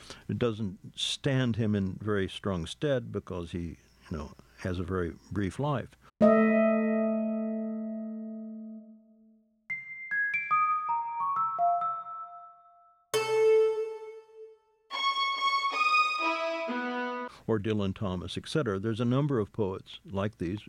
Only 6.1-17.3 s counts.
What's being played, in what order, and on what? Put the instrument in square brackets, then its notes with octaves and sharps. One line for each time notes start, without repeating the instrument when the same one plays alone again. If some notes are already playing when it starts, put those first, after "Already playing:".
[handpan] A3 D#5 E5
[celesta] C7
G#6
D7
D#6
A#5
C#6
E6
F5
E6
[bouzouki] A4
[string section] C#6
C#6
D#6
E4
B3